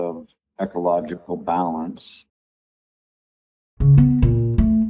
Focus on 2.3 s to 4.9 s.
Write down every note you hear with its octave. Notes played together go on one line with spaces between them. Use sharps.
C#3
B3
A#2
A3